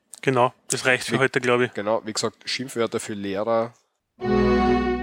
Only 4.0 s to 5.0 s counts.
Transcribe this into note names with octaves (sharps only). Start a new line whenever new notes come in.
B1 B2 G#3 B3 F#4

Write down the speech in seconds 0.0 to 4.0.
Genau, das reicht für Wie- heute, glaube ich. Genau, wie gesagt, Schimpfwörter für Lehrer